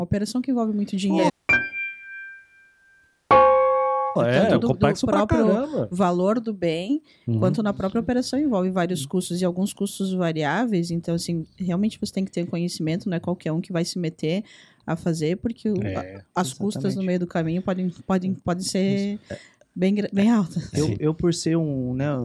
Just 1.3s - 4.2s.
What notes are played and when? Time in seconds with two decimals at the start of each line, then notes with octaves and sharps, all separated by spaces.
1.49 G6 D7
3.31 C5 G#5 C#6